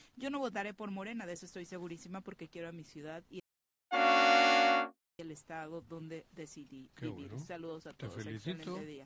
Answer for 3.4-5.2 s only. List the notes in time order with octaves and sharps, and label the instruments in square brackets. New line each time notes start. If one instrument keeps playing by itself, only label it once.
[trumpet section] A#3 C#4 D4 F#4 F5